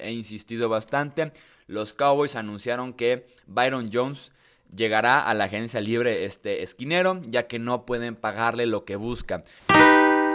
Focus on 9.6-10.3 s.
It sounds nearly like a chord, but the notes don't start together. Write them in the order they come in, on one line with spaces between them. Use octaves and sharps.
G4 D#4 B4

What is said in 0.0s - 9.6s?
He insistido bastante. Los Cowboys anunciaron que Byron Jones llegará a la agencia libre este esquinero, ya que no pueden pagarle lo que busca.